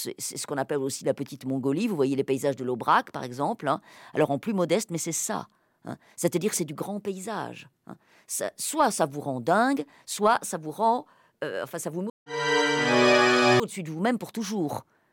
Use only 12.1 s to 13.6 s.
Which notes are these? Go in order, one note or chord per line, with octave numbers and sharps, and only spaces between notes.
D3 A#4 B5 G6 B6
B2 F#4 D5 D#5 G#5 D#7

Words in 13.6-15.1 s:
au-dessus de vous-même pour toujours.